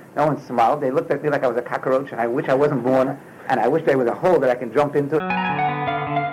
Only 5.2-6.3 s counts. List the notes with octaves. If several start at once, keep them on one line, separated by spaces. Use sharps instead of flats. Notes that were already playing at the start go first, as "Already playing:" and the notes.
Already playing: F#3
B3 G#5
A#5
G#5
D3
F#5
B3
D3 F5
D3
F5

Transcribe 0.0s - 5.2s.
No one smiled. They looked at me like I was a cockroach, and I wish I wasn't born, and I wish there was a hole that I can jump into.